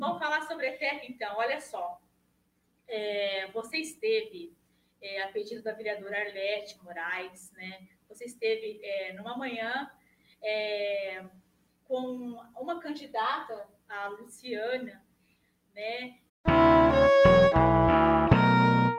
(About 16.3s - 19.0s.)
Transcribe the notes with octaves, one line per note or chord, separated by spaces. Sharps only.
D2 C3 E4
C#5
E1 F#3
B1 E3
D2
B2 F#3 A3 A#4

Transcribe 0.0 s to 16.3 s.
Vamos falar sobre ETEC, então. Olha só. É, você esteve é, a pedido da vereadora Arlete Moraes, né? Você esteve é, numa manhã é, com uma candidata, a Luciana, né?